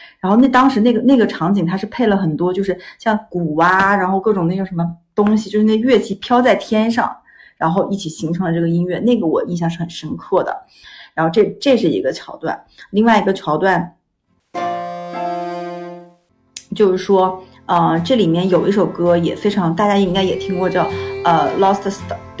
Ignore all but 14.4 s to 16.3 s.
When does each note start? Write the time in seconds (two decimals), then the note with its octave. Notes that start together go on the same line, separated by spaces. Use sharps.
14.55 F3 F4 D5
15.13 E4 F5 A5